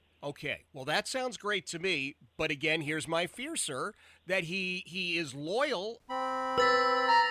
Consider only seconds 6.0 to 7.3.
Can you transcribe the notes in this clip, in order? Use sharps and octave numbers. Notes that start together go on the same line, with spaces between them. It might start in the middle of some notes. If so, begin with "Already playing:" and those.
C4 B5
B4 E6 A6 B6
A#5 A#6